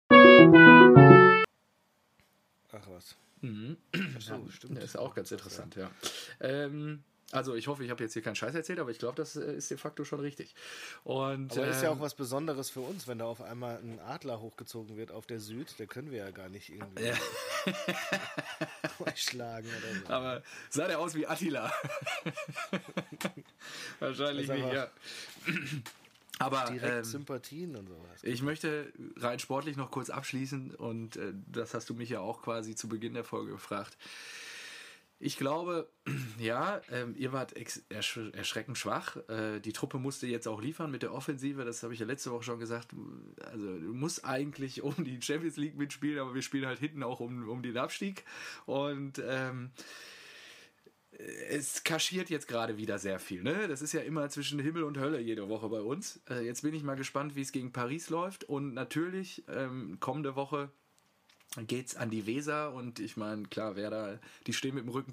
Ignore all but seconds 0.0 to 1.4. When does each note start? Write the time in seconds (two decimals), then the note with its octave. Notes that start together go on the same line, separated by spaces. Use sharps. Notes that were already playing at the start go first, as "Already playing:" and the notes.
0.10 B3 C#5
0.24 F#4
0.38 E3
0.52 E3 B4
0.66 B3
0.80 F#4
0.96 C#3 A4
1.10 F#3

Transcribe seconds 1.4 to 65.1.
Ach was. Mhm. Ach so, stimmt. Das ist auch ganz interessant, ja. Ähm, also ich hoffe, ich habe jetzt hier keinen Scheiß erzählt, aber ich glaube, das äh, ist de facto schon richtig. Und, aber ähm, ist ja auch was Besonderes für uns, wenn da auf einmal ein Adler hochgezogen wird auf der Süd. Da können wir ja gar nicht irgendwie ja. schlagen oder so. Aber sah der aus wie Attila? Wahrscheinlich nicht, ja. Aber direkt ähm, Sympathien und sowas. Ich möchte rein sportlich noch kurz abschließen und äh, das hast du mich ja auch quasi zu Beginn der Folge gefragt. Ich glaube, ja, ähm, ihr wart ersch erschreckend schwach. Äh, die Truppe musste jetzt auch liefern mit der Offensive. Das habe ich ja letzte Woche schon gesagt. Also du musst eigentlich um die Champions League mitspielen, aber wir spielen halt hinten auch um, um den Abstieg. Und ähm, es kaschiert jetzt gerade wieder sehr viel. Ne? Das ist ja immer zwischen Himmel und Hölle jede Woche bei uns. Äh, jetzt bin ich mal gespannt, wie es gegen Paris läuft. Und natürlich ähm, kommende Woche geht's an die Weser und ich meine, klar, wer da, die stehen mit dem Rücken